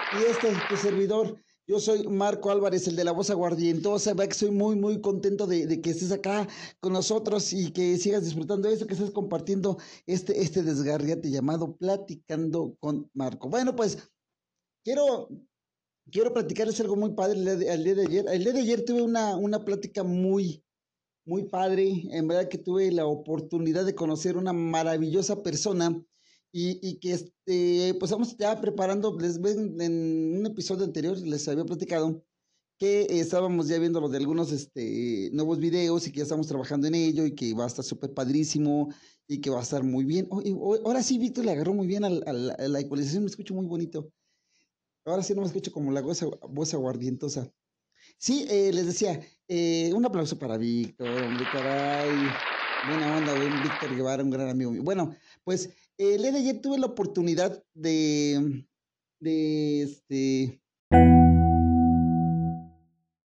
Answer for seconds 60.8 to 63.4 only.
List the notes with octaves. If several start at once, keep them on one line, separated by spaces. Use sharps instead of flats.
E2 E3 B3 F#5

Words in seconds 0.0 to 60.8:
y este, tu servidor. Yo soy Marco Álvarez, el de la voz aguardientosa. Que soy muy, muy contento de, que estés acá con nosotros y que sigas disfrutando de esto, que estés compartiendo este, este desgarriate llamado Platicando con Marco. Bueno, pues quiero quiero platicarles algo muy padre el día de, ayer. El día de ayer tuve una, una plática muy, muy padre. En verdad que tuve la oportunidad de conocer una maravillosa persona y, y que este, pues vamos ya preparando, les ven en un episodio anterior, les había platicado que estábamos ya viendo lo de algunos este, nuevos videos y que ya estamos trabajando en ello y que va a estar súper padrísimo y que va a estar muy bien. ahora sí, Víctor le agarró muy bien a la ecualización, me escucho muy bonito. Ahora sí no me escucho como la voz, voz aguardientosa. Sí, eh, les decía, eh, un aplauso para Víctor, hombre, caray. Buena onda, Víctor Guevara, un gran amigo mío. Bueno, pues el ayer tuve la oportunidad de, de, este,